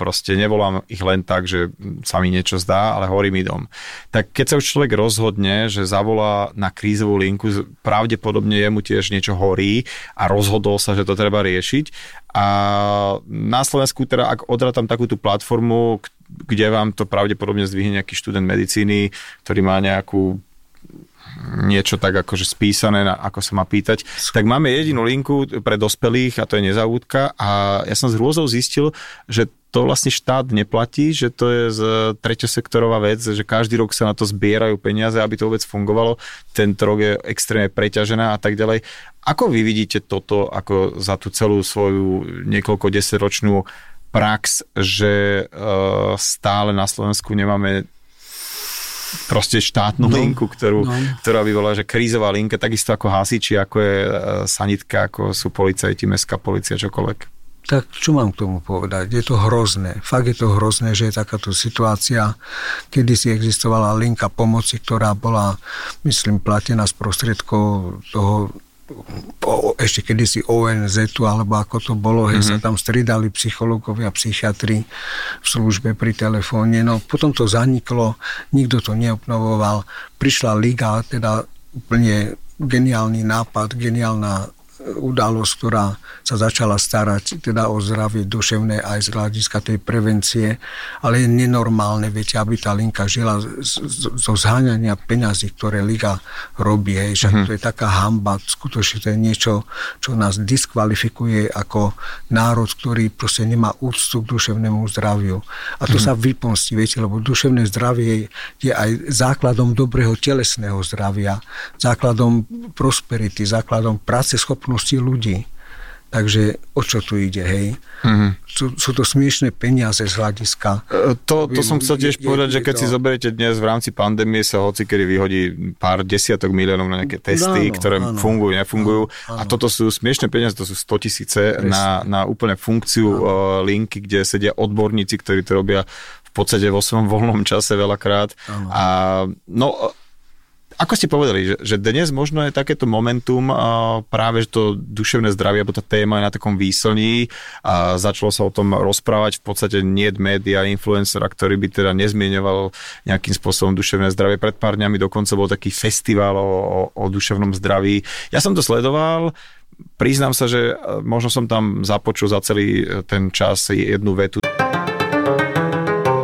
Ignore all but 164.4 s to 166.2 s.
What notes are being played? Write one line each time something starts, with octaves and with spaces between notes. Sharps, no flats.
D5
C4
F3
A4
A4
D4
C#3
D#4
E3
E3
G#3
C3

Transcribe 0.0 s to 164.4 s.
Proste nevolám ich len tak, že sa mi niečo zdá, ale horí mi dom. Tak keď sa už človek rozhodne, že zavolá na krízovú linku, pravdepodobne jemu tiež niečo horí a rozhodol sa, že to treba riešiť. A na Slovensku teda, ak odratam takúto platformu, kde vám to pravdepodobne zdvihne nejaký študent medicíny, ktorý má nejakú niečo tak akože spísané, na, ako sa má pýtať, tak máme jedinú linku pre dospelých a to je nezaúdka a ja som z rôzov zistil, že to vlastne štát neplatí, že to je z treťosektorová vec, že každý rok sa na to zbierajú peniaze, aby to vôbec fungovalo. Ten rok je extrémne preťažená a tak ďalej. Ako vy vidíte toto ako za tú celú svoju niekoľko desaťročnú prax, že uh, stále na Slovensku nemáme proste štátnu no, linku, ktorú, no. ktorá by bola, že krízová linka, takisto ako hasiči, ako je uh, sanitka, ako sú policajti, mestská policia, čokoľvek. Tak čo mám k tomu povedať? Je to hrozné. Fakt je to hrozné, že je takáto situácia. Kedy si existovala linka pomoci, ktorá bola, myslím, platená z prostriedkov toho ešte kedysi ONZ, alebo ako to bolo, mm-hmm. sa tam stridali psychológovia, psychiatri v službe pri telefóne. No potom to zaniklo, nikto to neobnovoval. Prišla liga, teda úplne geniálny nápad, geniálna udalosť, ktorá sa začala starať teda o zdravie duševné aj z hľadiska tej prevencie, ale je nenormálne, viete, aby tá linka žila zo zháňania peňazí, ktoré liga robí, hej, že mm-hmm. to je taká hamba, skutočne to je niečo, čo nás diskvalifikuje ako národ, ktorý proste nemá úctu k duševnému zdraviu. A to mm-hmm. sa vypomstí, viete, lebo duševné zdravie je aj základom dobrého telesného zdravia, základom prosperity, základom práce schopnosti schopnosti ľudí. Takže o čo tu ide, hej? Mm-hmm. Sú, sú to smiešné peniaze z hľadiska. E, to, to som chcel tiež je, povedať, je, že keď to... si zoberiete dnes v rámci pandémie sa hoci kedy vyhodí pár desiatok miliónov na nejaké testy, áno, ktoré áno, fungujú, nefungujú. Áno, áno. A toto sú smiešné peniaze, to sú 100 tisíce na, na úplne funkciu áno. E, linky, kde sedia odborníci, ktorí to robia v podstate vo svojom voľnom čase veľakrát. Áno. A no ako ste povedali, že, že dnes možno je takéto momentum práve že to duševné zdravie, alebo tá téma je na takom výslní a začalo sa o tom rozprávať v podstate nie média, influencera, ktorý by teda nezmieňoval nejakým spôsobom duševné zdravie. Pred pár dňami dokonca bol taký festival o, o, o duševnom zdraví. Ja som to sledoval, Priznám sa, že e, možno som tam započul za celý e, ten čas jednu vetu,